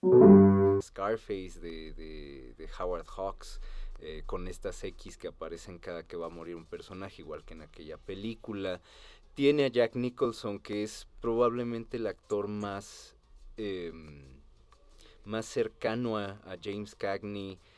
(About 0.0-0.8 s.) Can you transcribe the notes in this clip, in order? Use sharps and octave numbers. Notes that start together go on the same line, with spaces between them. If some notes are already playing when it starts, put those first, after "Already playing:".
F#3
B2
G2